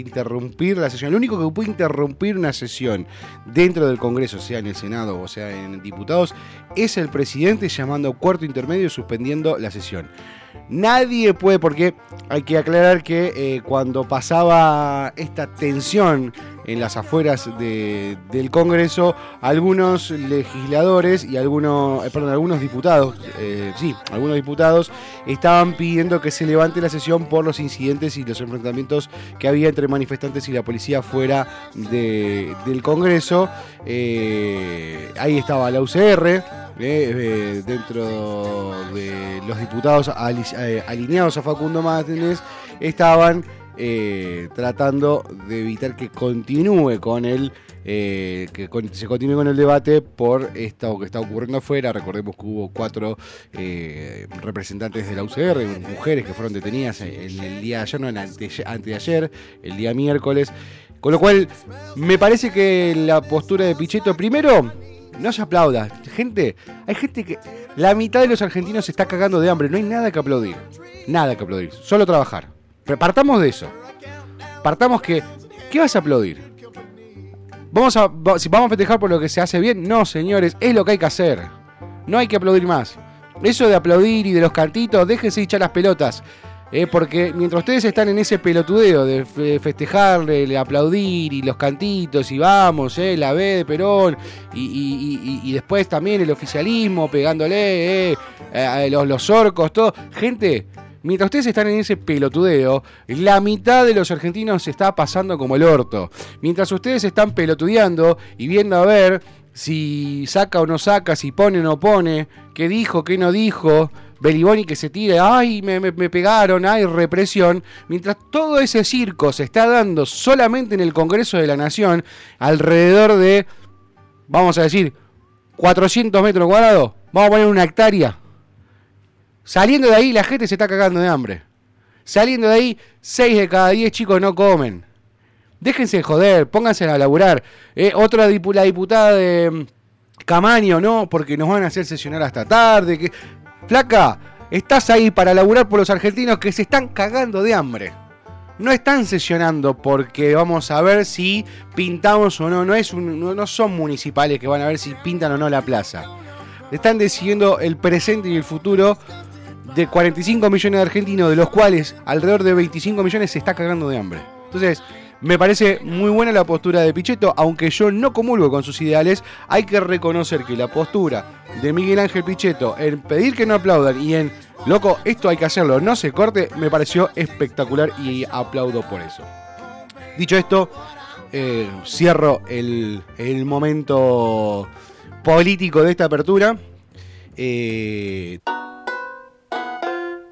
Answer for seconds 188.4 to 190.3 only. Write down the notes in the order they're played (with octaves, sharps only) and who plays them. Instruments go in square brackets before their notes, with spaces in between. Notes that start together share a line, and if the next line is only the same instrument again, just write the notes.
[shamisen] B3 D4 A#5 [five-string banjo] F#4
[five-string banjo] B4 C5
[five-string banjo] F3 B3 G#4 [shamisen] A#3 E4 [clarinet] F#5
[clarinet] F4 [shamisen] C5 F#5 [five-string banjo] F5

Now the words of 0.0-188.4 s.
interrumpir la sesión. Lo único que puede interrumpir una sesión dentro del Congreso, sea en el Senado o sea en diputados, es el presidente llamando cuarto intermedio y suspendiendo la sesión. Nadie puede, porque hay que aclarar que eh, cuando pasaba esta tensión en las afueras del Congreso, algunos legisladores y algunos, eh, perdón, algunos diputados, eh, sí, algunos diputados estaban pidiendo que se levante la sesión por los incidentes y los enfrentamientos que había entre manifestantes y la policía fuera del Congreso. ahí estaba la UCR eh, dentro de los diputados eh, alineados a Facundo Márquez estaban eh, tratando de evitar que continúe con el que se continúe con el debate por esto que está ocurriendo afuera. Recordemos que hubo cuatro representantes de la UCR, mujeres que fueron detenidas en el día de ayer, no, en anteayer, el día miércoles. Con lo cual, me parece que la postura de Pichetto, primero, no se aplauda. Gente, hay gente que. La mitad de los argentinos se está cagando de hambre. No hay nada que aplaudir. Nada que aplaudir. Solo trabajar. Partamos de eso. Partamos que. ¿Qué vas a aplaudir? Vamos a, si vamos a festejar por lo que se hace bien, no, señores, es lo que hay que hacer. No hay que aplaudir más. Eso de aplaudir y de los cantitos, déjense echar las pelotas. Eh, porque mientras ustedes están en ese pelotudeo de festejarle, aplaudir y los cantitos y vamos, eh, la B de Perón y, después también el oficialismo pegándole, eh, los, los orcos, todo. Gente, mientras ustedes están en ese pelotudeo, la mitad de los argentinos se está pasando como el orto. Mientras ustedes están pelotudeando y viendo a ver si saca o no saca, si pone o no pone, qué dijo, qué no dijo Beliboni que se tira, ay, me, pegaron, hay represión, mientras todo ese circo se está dando solamente en el Congreso de la Nación, alrededor de, vamos a decir, 400 metros cuadrados, vamos a poner una hectárea. Saliendo de ahí, la gente se está cagando de hambre. Saliendo de ahí, 6 de cada 10 chicos no comen. Déjense de joder, pónganse a laburar. Eh, otra la diputada de mm, Camaño, no, porque nos van a hacer sesionar hasta tarde. Que... Flaca, estás ahí para laburar por los argentinos que se están cagando de hambre. No están sesionando porque vamos a ver si pintamos o no. No, es no son municipales que van a ver si pintan o no la plaza. Están decidiendo el presente y el futuro de 45 millones de argentinos, de los cuales alrededor de 25 millones se está cagando de hambre. Entonces, me parece muy buena la postura de Pichetto, aunque yo no comulgo con sus ideales, hay que reconocer que la postura de Miguel Ángel Pichetto en pedir que no aplaudan y en, loco, esto hay que hacerlo, no se corte, me pareció espectacular y aplaudo por eso. Dicho esto, eh, cierro el, momento político de esta apertura. Eh,